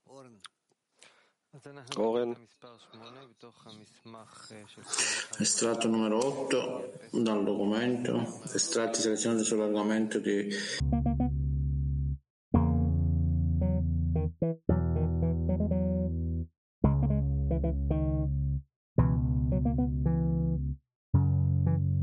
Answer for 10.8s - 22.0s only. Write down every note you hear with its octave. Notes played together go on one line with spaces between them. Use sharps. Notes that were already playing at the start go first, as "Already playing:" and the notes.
Already playing: C#2 B2
A#3
A#3
B3
E2 C#3 A#3
F#3
D#3
E3
E2 B2 F#3
D#3
E3
F#3
G#3
F#3
C#2 C#3 G#3
A#3
G#3
E3
E3
D#3
C#2 B2 E3
F#3
A#3
B3
E3
F#2 C#3
E3